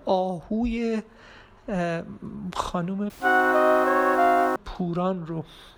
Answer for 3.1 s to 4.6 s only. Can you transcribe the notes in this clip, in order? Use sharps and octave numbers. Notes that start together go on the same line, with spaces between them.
C4 D#4 F#4 F#5
D#5
C#5
F5